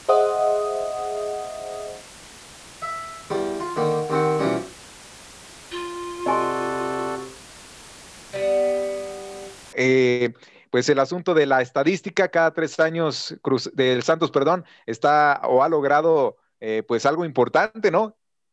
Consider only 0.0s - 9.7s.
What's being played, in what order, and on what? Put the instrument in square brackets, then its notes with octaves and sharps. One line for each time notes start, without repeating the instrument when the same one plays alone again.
[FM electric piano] G#4 C5 D#5 E5 F#5 D#6
[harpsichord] E5
E2 G3
F4
D3 D#3 A#3
D#2 C4 F#4
B2 E3 F3 G3 C#4
[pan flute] F4
[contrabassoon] C3 [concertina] F#4 A4 D5 [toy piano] D#5 G#5 C6
[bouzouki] G3 B3